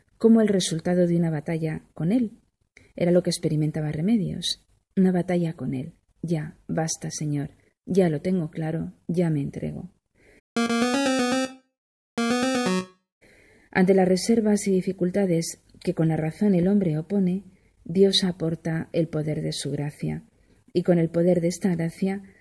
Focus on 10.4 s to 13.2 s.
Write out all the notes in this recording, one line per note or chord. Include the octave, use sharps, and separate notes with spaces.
A#3
A#3
B3
C#4
C4
B3
C4
A#3
B3
C4
B3
F#3